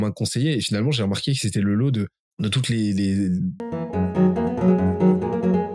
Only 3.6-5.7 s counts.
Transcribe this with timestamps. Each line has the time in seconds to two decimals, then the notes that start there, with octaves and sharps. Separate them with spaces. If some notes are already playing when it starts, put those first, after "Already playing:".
Already playing: A#3
3.72 E3
3.93 F#2 G#3
4.15 D#3 F#3
4.36 E2 A#3
4.47 B3
4.57 B2 F#3 A#3
4.68 G#3
4.78 F#2
5.00 D#3 F#3
5.21 A#2 G#3
5.32 A#3
5.43 F#3 A#3
5.54 G#3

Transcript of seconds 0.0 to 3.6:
un conseiller. Et finalement, j'ai remarqué que c'était le lot de, de toutes les, les